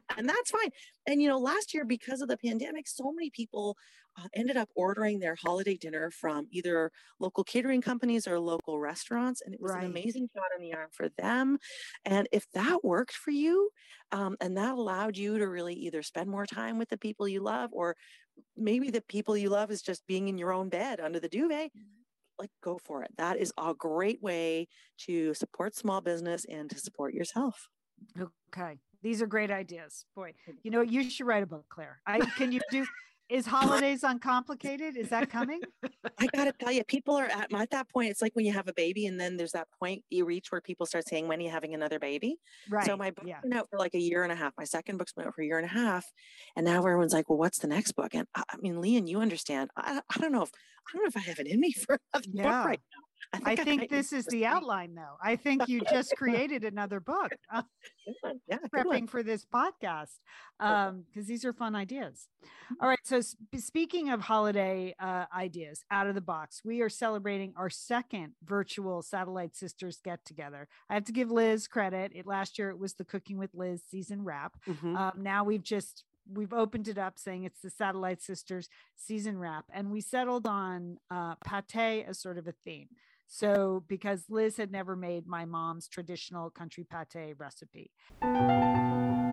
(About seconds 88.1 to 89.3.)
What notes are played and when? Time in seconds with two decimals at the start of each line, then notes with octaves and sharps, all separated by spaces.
88.22 B3 A5
88.35 B2 G5
88.49 F5
88.57 B2
88.62 A5
88.74 B2 A5
88.91 B3
89.09 B2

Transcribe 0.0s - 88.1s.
and that's fine. And you know, last year because of the pandemic, so many people uh, ended up ordering their holiday dinner from either local catering companies or local restaurants, and it was Right. an amazing shot in the arm for them. And if that worked for you, um, and that allowed you to really either spend more time with the people you love, or maybe the people you love is just being in your own bed under the duvet. Like, go for it. That is a great way to support small business and to support yourself. Okay. These are great ideas. Boy, you know, you should write a book, Claire. I can you do is holidays uncomplicated? Is that coming? I gotta tell you, people are at at that point. It's like when you have a baby, and then there's that point you reach where people start saying, "When are you having another baby?" Right. So my book yeah. been out for like a year and a half. My second book's been out for a year and a half, and now everyone's like, "Well, what's the next book?" And I, I mean, Lian, you understand? I, I don't know if I don't know if I have it in me for another Yeah. book right now. I think might this is the outline though. I think you just created another book. Uh, Good. Yeah, prepping for this podcast um because these are fun ideas all right so sp- speaking of holiday uh ideas out of the box we are celebrating our second virtual satellite sisters get together i have to give liz credit it last year it was the cooking with liz season wrap Mhm. um now we've just we've opened it up saying it's the satellite sisters season wrap and we settled on uh pate as sort of a theme so because liz had never made my mom's traditional country pate recipe